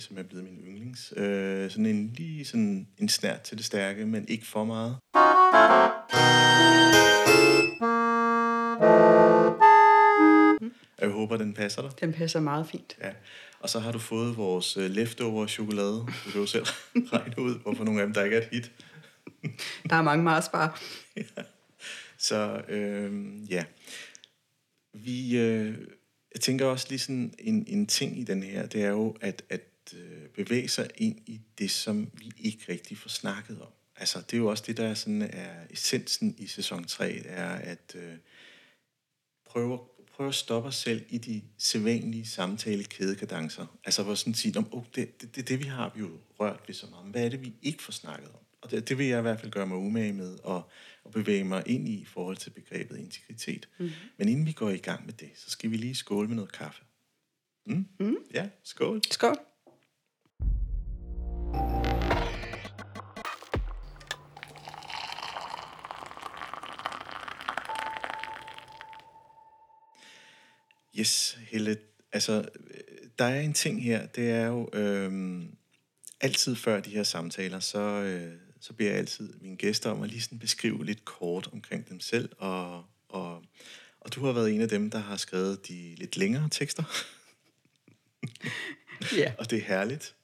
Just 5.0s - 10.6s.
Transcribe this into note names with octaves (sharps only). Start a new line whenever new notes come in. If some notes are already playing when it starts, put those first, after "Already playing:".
C#4 D#4 F4 F#4
F#4
A3 C#4 E4 F4
F#3 A3 A#3 C4
B2 D#3 A#5 G6
E4
G#3 B4 C5
C#3 E4 F4 A4 E7
A#3
E3 F3 A3 D#5
G#4 A5
D#4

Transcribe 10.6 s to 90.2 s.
Mm. Jeg håber, den passer dig. Den passer meget fint. Ja. Og så har du fået vores øh, leftover chokolade. Du kan jo selv regne ud, hvorfor nogle af dem, der ikke er et hit. der er mange Marsbar. ja. Så øh, ja. Vi, øh, jeg tænker også lige sådan en, en ting i den her, det er jo, at, at øh, bevæge sig ind i det, som vi ikke rigtig får snakket om. Altså, det er jo også det, der er, sådan, er essensen i sæson 3, er at øh, prøve, prøve at stoppe os selv i de sædvanlige samtale kædekadencer. Altså, hvor sådan sige, oh, det, det, det, det, vi har vi jo rørt ved så meget. Hvad er det, vi ikke får snakket om? Og det, det vil jeg i hvert fald gøre mig umage med at, at bevæge mig ind i i forhold til begrebet integritet. Mm. Men inden vi går i gang med det, så skal vi lige skåle med noget kaffe. Mm? Mm. Ja, skål. Skål. Yes, Helle. Altså, der er en ting her, det er jo øhm, altid før de her samtaler, så, øh, så beder jeg altid mine gæster om at lige sådan beskrive lidt kort omkring dem selv, og, og, og du har været en af dem, der har skrevet de lidt længere tekster. Ja. og det er herligt.